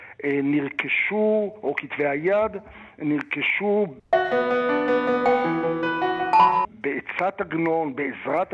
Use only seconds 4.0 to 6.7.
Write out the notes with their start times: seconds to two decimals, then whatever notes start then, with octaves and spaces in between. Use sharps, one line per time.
4.13 F#4 E5
4.31 B3
4.51 B3
4.69 D4
4.88 B3
5.07 B3
5.25 B3 G5
5.44 E3
5.63 E3
5.83 B4
6.02 F#4
6.20 F#4
6.33 A5
6.39 F#3 B5